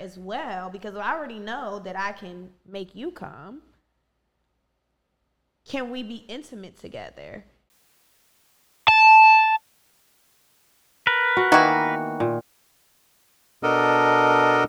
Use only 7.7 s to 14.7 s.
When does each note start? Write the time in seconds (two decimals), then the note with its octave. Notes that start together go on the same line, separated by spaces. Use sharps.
8.88 A5
11.07 A#4 B4
11.37 F#4
11.52 D#3 E3 A#3 B3 F#4
12.20 A#2
13.63 B2 B3 D4 A4 A#4 D#5